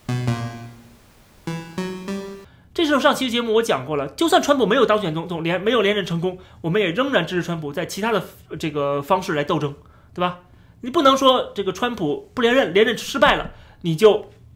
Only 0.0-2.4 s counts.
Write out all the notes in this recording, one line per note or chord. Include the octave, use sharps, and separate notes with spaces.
B2
A#2
E3
F#3
G3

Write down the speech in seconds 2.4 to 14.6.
这时候上期节目我讲过了，就算川普没有当选总统，连没有连任成功，我们也仍然支持川普在其他的这个方式来斗争，对吧？你不能说这个川普不连任，连任失败了，你就